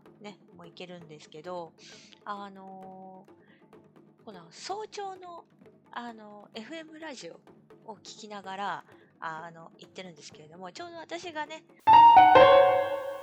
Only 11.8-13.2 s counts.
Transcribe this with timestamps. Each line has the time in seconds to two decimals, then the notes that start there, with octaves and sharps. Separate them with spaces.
11.87 A5
11.93 A#5
12.16 F#5
12.35 C5
12.40 C#5